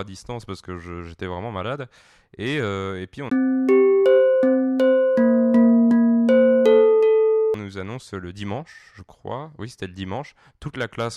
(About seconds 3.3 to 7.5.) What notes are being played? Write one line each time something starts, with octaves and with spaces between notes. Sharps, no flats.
C4
G4
C5
C4
C5
A#3
A#3
A#3
C5
A4
A4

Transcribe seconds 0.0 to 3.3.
à distance parce que j'étais vraiment malade. Et, euh, et puis on